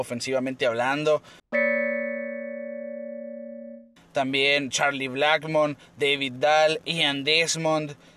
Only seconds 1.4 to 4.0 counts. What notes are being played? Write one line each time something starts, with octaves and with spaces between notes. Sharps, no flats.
A#3 C#5 D5 A6 B6 C#7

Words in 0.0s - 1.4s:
ofensivamente hablando.